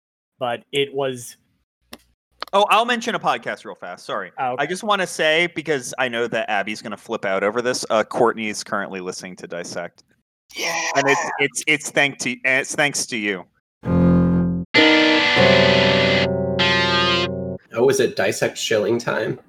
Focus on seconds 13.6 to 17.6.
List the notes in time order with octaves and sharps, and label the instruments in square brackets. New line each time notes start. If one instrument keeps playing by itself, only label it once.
[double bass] F1 F3
[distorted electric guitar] B3 D4 [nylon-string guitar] D#4 A#4 D#5
[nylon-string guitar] F#2 C3 G3
[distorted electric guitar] F3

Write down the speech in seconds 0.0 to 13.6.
But it was Oh, I'll mention a podcast real fast. Sorry. uh, I just want to say because I know that Abby's going to flip out over this. Uh, Courtney's currently listening to Dissect, Yeah. and it's it's it's thanks to it's thanks to you.